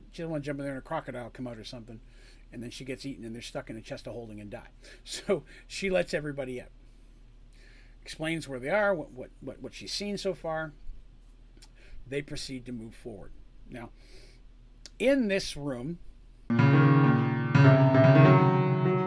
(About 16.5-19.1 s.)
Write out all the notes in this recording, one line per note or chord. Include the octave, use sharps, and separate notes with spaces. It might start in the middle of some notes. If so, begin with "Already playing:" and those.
Already playing: A#2
C#3
D#3
A#2
C#3
C3
C3
C#3
D#3
F#3
F#3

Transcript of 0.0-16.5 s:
doesn't want to jump in there and a crocodile come out or something and then she gets eaten and they're stuck in a chest of holding and die. So she lets everybody out. Explains where they are, what, what, what, what she's seen so far. They proceed to move forward. Now, in this room,